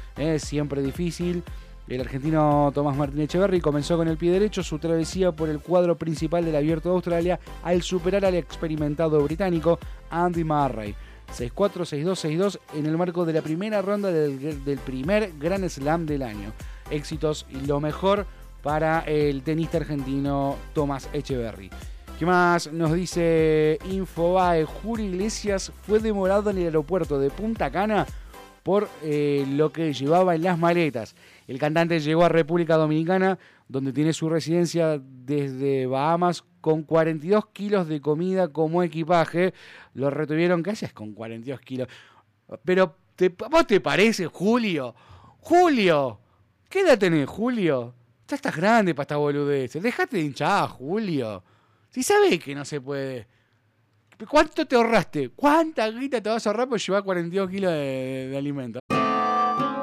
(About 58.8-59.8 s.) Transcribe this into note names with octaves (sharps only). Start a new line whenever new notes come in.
A3 B3 C4 D#4 D#5 D6
C4 C#4